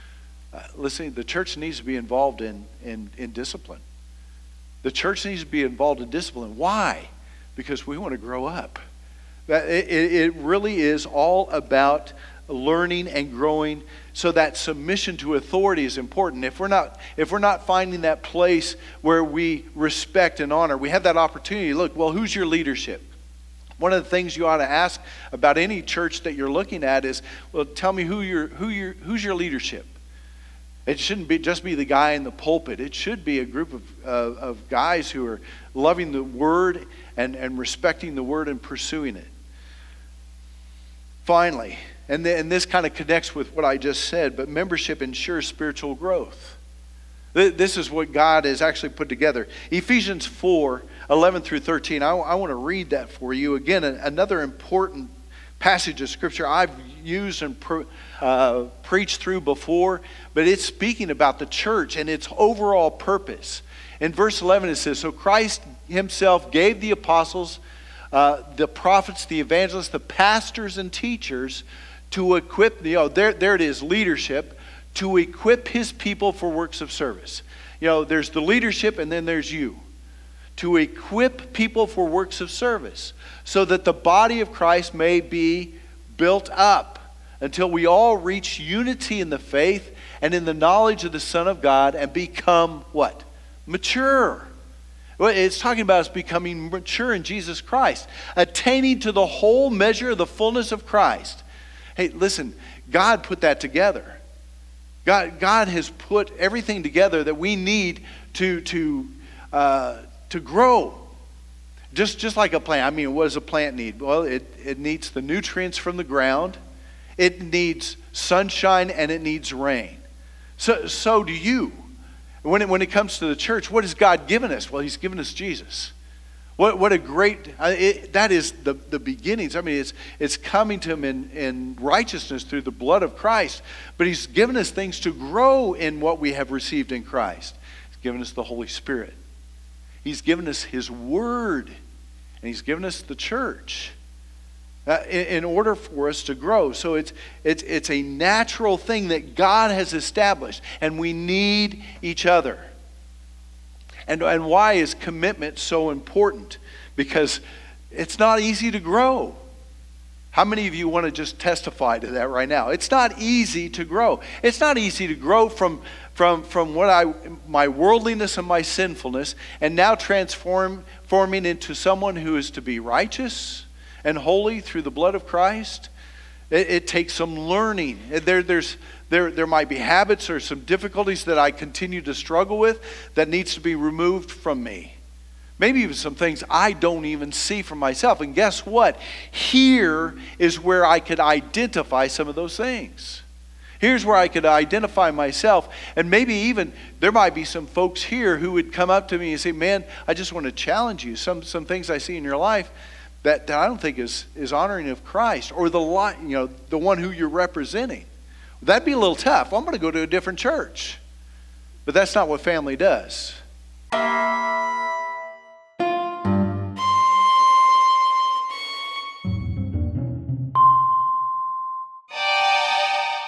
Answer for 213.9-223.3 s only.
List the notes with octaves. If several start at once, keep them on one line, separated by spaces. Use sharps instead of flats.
A#3 G4 E5 B5 G7
F4
G2
C6
C#6
E2 G#2 F#3
B1 E2
G2 C4
A#1 E2 A#3 D4
B2 E3 C4 C#4
C3
C6
D5 F#5 G5 A5 A#5 D#6